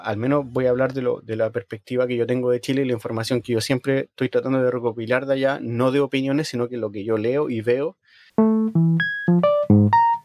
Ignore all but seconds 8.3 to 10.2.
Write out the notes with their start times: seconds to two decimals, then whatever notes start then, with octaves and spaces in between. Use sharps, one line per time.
8.38 A3
8.75 E3
9.00 G#6
9.28 F3
9.43 D5
9.70 G#2
9.93 A#5